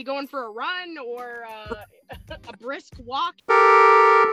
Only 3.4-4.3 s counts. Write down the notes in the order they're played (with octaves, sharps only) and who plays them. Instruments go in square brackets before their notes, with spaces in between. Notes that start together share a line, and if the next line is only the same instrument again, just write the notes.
[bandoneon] G4 A4 A#4